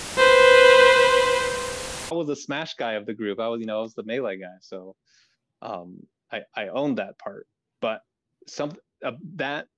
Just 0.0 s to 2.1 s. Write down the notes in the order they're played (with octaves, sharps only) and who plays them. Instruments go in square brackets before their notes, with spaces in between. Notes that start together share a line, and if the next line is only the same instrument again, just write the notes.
[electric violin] B4 C5